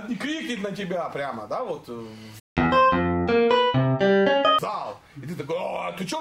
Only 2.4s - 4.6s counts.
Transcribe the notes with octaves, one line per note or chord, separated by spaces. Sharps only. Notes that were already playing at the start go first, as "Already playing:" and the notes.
E2
C5
F2
A#3
B4
C3
G3
C#4
D#5